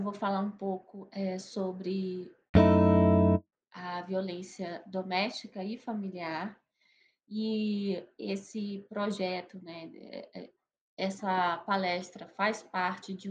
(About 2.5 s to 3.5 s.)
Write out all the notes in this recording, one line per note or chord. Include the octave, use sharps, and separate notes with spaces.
F#2 A3 D#4 E4